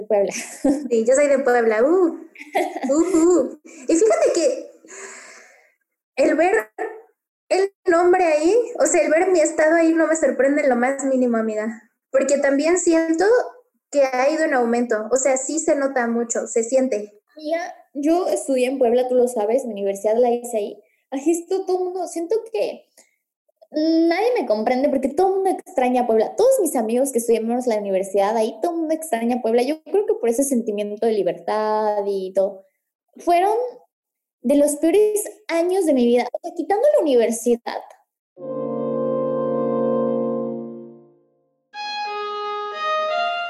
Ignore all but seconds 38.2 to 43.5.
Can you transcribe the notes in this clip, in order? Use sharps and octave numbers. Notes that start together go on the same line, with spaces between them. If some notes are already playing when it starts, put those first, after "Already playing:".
D3 A#3 C#4 D4 F4 C5
G#5
G#4
D#5
F5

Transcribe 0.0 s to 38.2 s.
de Puebla. Sí, yo soy de Puebla. Uh, uh, uh. Y fíjate que el ver el nombre ahí, o sea, el ver mi estado ahí no me sorprende en lo más mínimo, amiga. Porque también siento que ha ido en aumento. O sea, sí se nota mucho, se siente. Mira, yo estudié en Puebla, tú lo sabes, mi universidad la hice ahí. Aquí todo el mundo, siento que nadie me comprende porque todo el mundo extraña a Puebla. Todos mis amigos que estudiamos la universidad ahí, todo el mundo extraña a Puebla. Yo creo que por ese sentimiento de libertad y todo. Fueron de los peores años de mi vida. O sea, quitando la universidad,